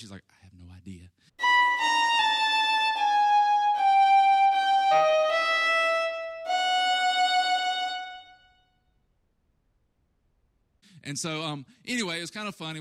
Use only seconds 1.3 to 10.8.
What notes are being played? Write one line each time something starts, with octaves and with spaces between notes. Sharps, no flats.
B5
A#5
A5
G#5
G5
G5
D#5
E5
F#5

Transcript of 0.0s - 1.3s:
She's like, I have no idea.